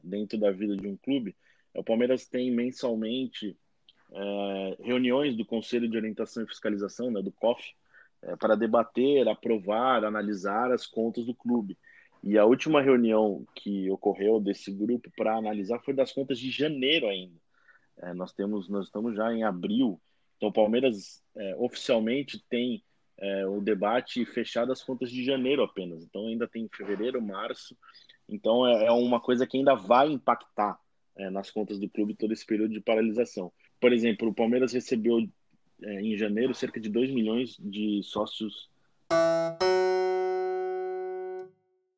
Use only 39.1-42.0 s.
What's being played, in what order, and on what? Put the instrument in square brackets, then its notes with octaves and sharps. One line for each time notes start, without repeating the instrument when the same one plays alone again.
[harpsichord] E3
F#3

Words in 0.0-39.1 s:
Dentro da vida de um clube. O Palmeiras tem mensalmente é, reuniões do Conselho de Orientação e Fiscalização, né, do COF, é, para debater, aprovar, analisar as contas do clube. E a última reunião que ocorreu desse grupo para analisar foi das contas de janeiro ainda. É, nós temos, nós estamos já em abril. Então, o Palmeiras é, oficialmente tem é, o debate fechado as contas de janeiro apenas. Então ainda tem fevereiro, março. Então é, é uma coisa que ainda vai impactar é, nas contas do clube todo esse período de paralisação. Por exemplo, o Palmeiras recebeu é, em janeiro cerca de 2 milhões de sócios